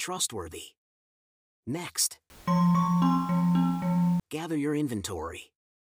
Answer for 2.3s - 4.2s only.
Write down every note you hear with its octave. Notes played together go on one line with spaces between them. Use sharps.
F3 C6
F3 C#6
C4 C6
F3
C4
F3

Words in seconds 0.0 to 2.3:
trustworthy. Next,